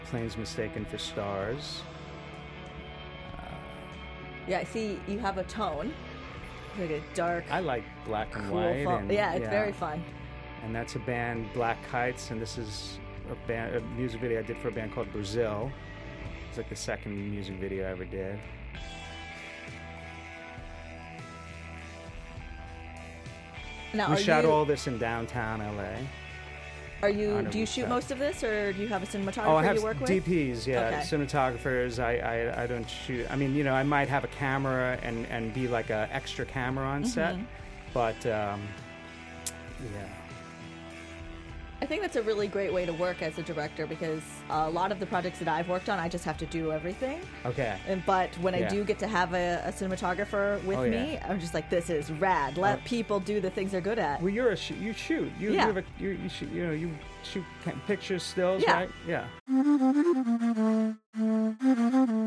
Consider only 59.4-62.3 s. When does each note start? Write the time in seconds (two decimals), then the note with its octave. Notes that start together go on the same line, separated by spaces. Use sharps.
59.48 C4
59.64 D4
59.79 C4
59.94 D4
60.04 F4
60.14 C4
60.24 A#3
60.39 A#3
60.55 A3
61.15 A3
61.61 C4
61.76 A#3
61.91 C4
62.07 A#3
62.10 A3